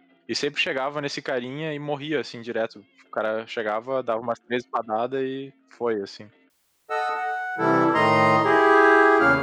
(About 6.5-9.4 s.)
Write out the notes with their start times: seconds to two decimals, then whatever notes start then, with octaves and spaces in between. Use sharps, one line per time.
6.90 A4 D#5 F#5 E6
7.17 F#5
7.58 C3 E3 G3 E4 A4
7.94 A2 D#3 A3 D#5 A#5 C6
8.44 E4 G4 G#4
9.20 E2 C#3 A#3 C#4 F5 F6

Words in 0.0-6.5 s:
E sempre chegava nesse carinha e morria, assim, direto. O cara chegava, dava umas três espadadas e foi, assim.